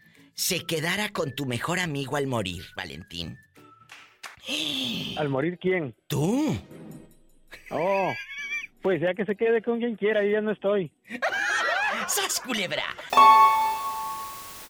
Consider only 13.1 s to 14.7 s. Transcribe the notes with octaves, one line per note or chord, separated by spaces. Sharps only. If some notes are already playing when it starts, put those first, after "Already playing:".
A5 C#6